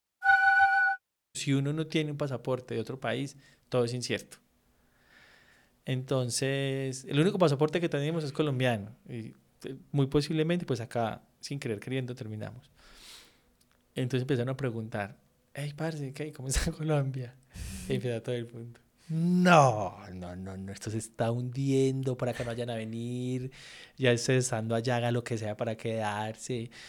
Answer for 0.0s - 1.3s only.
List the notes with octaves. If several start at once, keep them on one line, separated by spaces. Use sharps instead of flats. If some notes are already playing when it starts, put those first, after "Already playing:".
G5 F#6